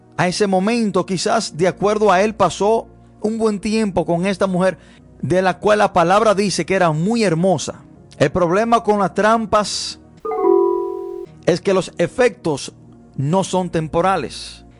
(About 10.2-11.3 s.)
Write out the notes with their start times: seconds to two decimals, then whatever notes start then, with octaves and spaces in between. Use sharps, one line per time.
10.25 A4
10.31 F#5
10.37 G4
10.44 F4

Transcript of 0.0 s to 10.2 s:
a ese momento, quizás de acuerdo a él pasó un buen tiempo con esta mujer de la cual la palabra dice que era muy hermosa. El problema con las trampas